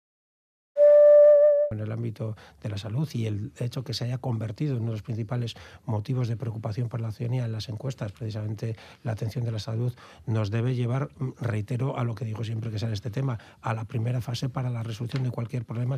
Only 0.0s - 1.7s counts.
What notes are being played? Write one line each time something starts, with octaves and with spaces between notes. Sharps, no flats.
D5